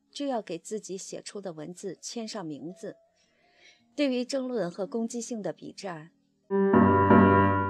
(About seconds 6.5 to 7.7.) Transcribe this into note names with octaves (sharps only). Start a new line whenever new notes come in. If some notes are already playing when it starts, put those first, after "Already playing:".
Already playing: G3
G2
G2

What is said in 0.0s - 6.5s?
就要给自己写出的文字签上名字。对于争论和攻击性的笔战，